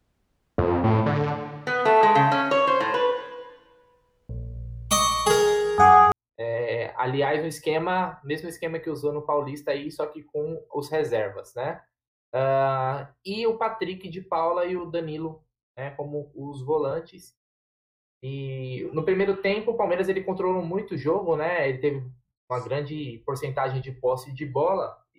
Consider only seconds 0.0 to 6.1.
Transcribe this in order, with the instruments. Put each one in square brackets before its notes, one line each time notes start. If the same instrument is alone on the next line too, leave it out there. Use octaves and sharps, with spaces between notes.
[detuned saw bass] F2
A2
D3
[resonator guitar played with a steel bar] B3
A3
G#3
C#3
C#4
C#5
C5
A2
B4
[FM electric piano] A#1
[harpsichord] D#5 C#6 D6
G#4 A#4
[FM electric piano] F#2 F#5 D6 [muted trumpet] G#4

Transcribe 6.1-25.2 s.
É, aliás, um esquema, mesmo esquema que usou no Paulista aí, só que com os reservas, né? Uh, e o Patrick de Paula e o Danilo né, como os volantes. E no primeiro tempo, o Palmeiras ele controlou muito o jogo, né? Ele teve uma grande porcentagem de posse de bola.